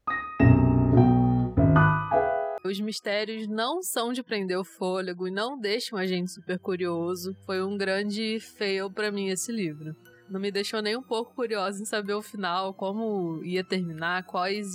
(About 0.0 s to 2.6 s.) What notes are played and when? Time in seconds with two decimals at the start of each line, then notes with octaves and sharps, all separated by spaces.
0.07 D#6 A#6
0.40 B1 F#2 C3 A#6 E7
0.93 B1 B2 F#3 G5
1.57 G#1 C#3 E5
1.76 A5 B5 D6 D#6 F#6
2.11 G#4 B4 E5 F5 G5 G#5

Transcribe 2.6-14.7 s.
Os mistérios não são de prender o fôlego e não deixam a gente super curioso. Foi um grande fail para mim esse livro. Não me deixou nem um pouco curiosa em saber o final, como ia terminar, quais